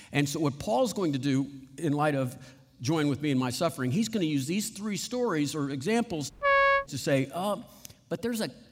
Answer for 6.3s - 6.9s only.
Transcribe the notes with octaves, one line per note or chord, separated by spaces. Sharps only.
C#5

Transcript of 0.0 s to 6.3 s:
And so, what Paul's going to do in light of join with me in my suffering, he's going to use these three stories or examples